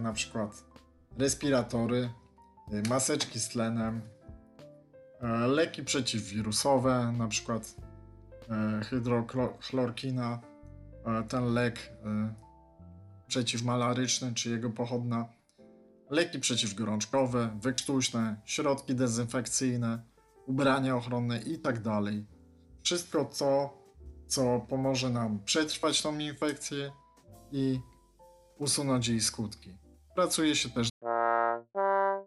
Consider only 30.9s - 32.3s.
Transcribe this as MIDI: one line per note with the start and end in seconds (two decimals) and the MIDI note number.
31.04 31.54 46
31.76 32.17 55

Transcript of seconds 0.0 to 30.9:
na przykład respiratory, y, maseczki z tlenem, e, leki przeciwwirusowe, na przykład e, hydrochlorkina, e, ten lek przeciwmalaryczny czy jego pochodna, leki przeciwgorączkowe, wykrztuśne, środki dezynfekcyjne, ubrania ochronne itd. Tak Wszystko to, co pomoże nam przetrwać tą infekcję i usunąć jej skutki. Pracuje się też